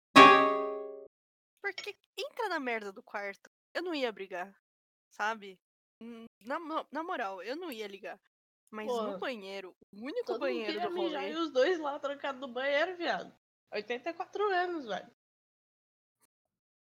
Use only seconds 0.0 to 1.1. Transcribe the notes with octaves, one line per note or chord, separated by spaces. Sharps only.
G4 G#4 C#5 D#5 E5